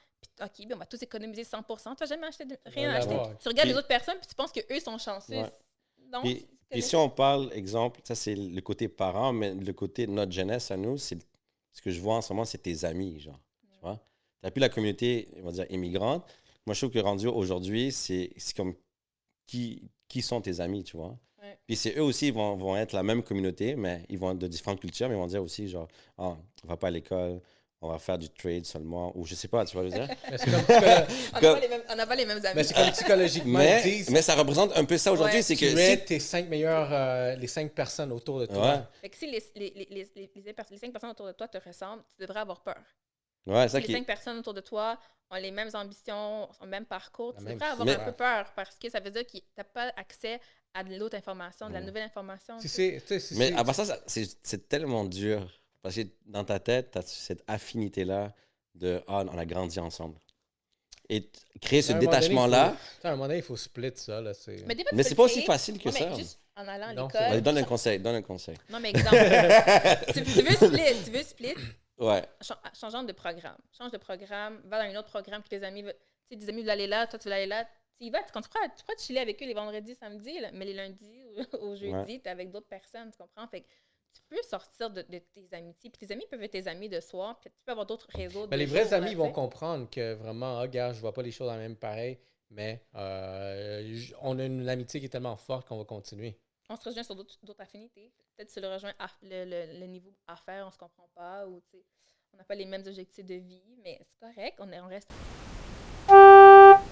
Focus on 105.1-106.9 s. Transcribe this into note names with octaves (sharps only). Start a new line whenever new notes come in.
G4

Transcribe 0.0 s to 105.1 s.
Puis, OK, ben, on va tous économiser 100 Tu n'as jamais acheté de- rien acheté. ouais. Tu regardes Puis- les autres personnes, puis tu penses qu'eux sont chanceux. Ouais. Donc, Puis, si on parle, exemple, ça c'est le côté parent, mais le côté de notre jeunesse à nous, c'est ce que je vois en ce moment, c'est tes amis, genre. Tu vois? Tu plus la communauté, on va dire, immigrante. Moi, je trouve que rendu aujourd'hui, c'est comme qui, qui sont tes amis, tu vois? Ouais. Puis c'est eux aussi, ils vont, vont être la même communauté, mais ils vont être de différentes cultures, mais ils vont dire aussi, genre, ah, on va pas à l'école, on va faire du trade seulement, ou je sais pas, tu vois, je veux dire? Comme On n'a pas, les mêmes- on n'a pas les mêmes amis. mais c'est comme psychologiquement, mais, ils disent mais ça représente un peu ça aujourd'hui, Ouais. c'est tu que es si- tes cinq meilleurs, euh, les cinq personnes autour de toi. Ouais. Fait que si les, les, les, les, les, les pers- les cinq personnes autour de toi te ressemblent, tu devrais avoir peur. Ouais, ça les qui. cinq personnes autour de toi ont les mêmes ambitions, ont le même parcours, tu devrais avoir Mais- un peu peur parce que ça veut dire que tu n'as pas accès à de l'autre information, de la Mm. nouvelle information. Si tu sais. c'est, tu sais, si Mais c'est- avant ça, ça- c'est c'est tellement dur. Parce que dans ta tête, tu as cette affinité-là de Ah, on a grandi ensemble. Et créer ce À détachement-là, à un moment donné, il faut split ça. Là. Mais, c'est pas aussi facile que Ouais, mais ça. juste en allant à l'école. Donne un conseil, donne un conseil. Non, mais exemple, tu, tu veux split, tu veux split, Ouais, cha- changeons de programme. Change de programme, va dans un autre programme que tes amis veulent. Tu sais, des amis veulent aller là, toi, tu veux aller là. Tu y vas, tu, quand tu pourras, tu pourras chiller avec eux les vendredis, samedis, là, mais les lundis ou jeudi, tu es avec d'autres personnes, tu comprends? Fait que tu peux sortir de, de tes amitiés. Puis tes amis peuvent être tes amis de soir, puis tu peux avoir d'autres réseaux. Mais de les vrais amis là, vont comprendre que vraiment, ah, gars, je vois pas les choses dans la même pareil, mais euh, on a une amitié qui est tellement forte qu'on va continuer. On se rejoint sur d'autres d'autres affinités. Peut-être tu le rejoins à le, le- le niveau affaires, on se comprend pas, ou tu sais, on n'a pas les mêmes objectifs de vie, mais c'est correct, on, est- on reste